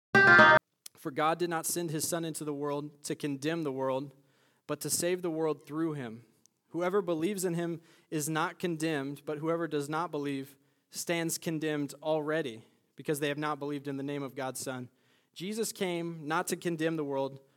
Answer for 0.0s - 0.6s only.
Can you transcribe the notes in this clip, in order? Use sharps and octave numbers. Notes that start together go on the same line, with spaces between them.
G4
F4
D#4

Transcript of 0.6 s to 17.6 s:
For God did not send his Son into the world to condemn the world, but to save the world through him. Whoever believes in him is not condemned, but whoever does not believe stands condemned already, because they have not believed in the name of God's Son. Jesus came not to condemn the world,